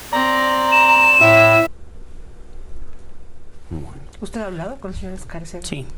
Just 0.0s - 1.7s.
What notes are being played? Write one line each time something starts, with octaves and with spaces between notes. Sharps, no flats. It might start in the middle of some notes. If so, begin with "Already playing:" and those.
C4 D5 A#5
E7
A2 E4 E5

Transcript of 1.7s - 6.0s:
Bueno. ¿Usted ha hablado con el señor Escárcega? Sí.